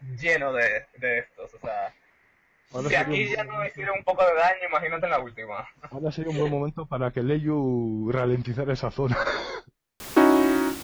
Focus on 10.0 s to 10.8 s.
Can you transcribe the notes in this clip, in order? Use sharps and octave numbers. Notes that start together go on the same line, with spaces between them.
C#4 D#4 E4 F#4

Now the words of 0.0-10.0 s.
lleno de, de estos, o sea, si aquí un ya no hicieron un poco de daño, imagínate en la última. Ahora sería un buen momento para que Leyu ralentizara esa zona.